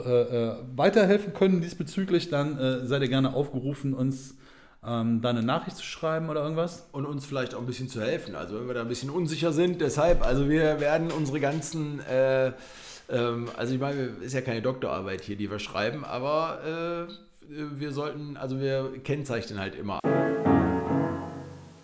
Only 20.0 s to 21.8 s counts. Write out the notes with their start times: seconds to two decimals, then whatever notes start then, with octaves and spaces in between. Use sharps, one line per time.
20.04 C#3 E3 A3 C#4
20.45 E2 C#3 F#3 A3
20.86 F#2 C#3 E3